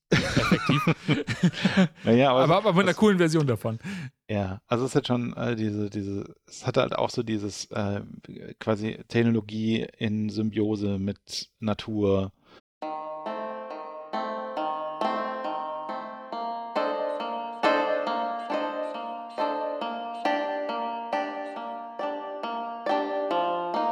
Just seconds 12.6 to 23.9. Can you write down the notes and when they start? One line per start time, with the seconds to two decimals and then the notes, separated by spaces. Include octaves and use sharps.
12.82 D#3
13.26 A3 C4
13.71 D#3
14.13 A3 C4
14.57 D#3
15.01 A3 C4
15.44 D#3
15.89 A3 C4
16.32 A#3
16.76 D4 A4 C5 D#5
17.20 A#3
17.63 D4 A4 C5 D#5
18.07 A#3
18.50 D4 A4 C5 D#5
18.94 A#3
19.38 D4 A4 C5 D#5
19.81 A#3
20.25 D4 G4 D5
20.69 A#3
21.13 D4 G4 D5
21.56 A#3
21.99 D4 G4 D5
22.43 A#3
22.86 D4 G4 D5
23.31 F3
23.74 A#3 D#4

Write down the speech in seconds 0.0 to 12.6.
Effektiv. Naja, aber, aber, aber mit einer coolen Version davon. Ja, also es hat schon äh, diese, diese, es hat halt auch so dieses äh, quasi Technologie in Symbiose mit Natur,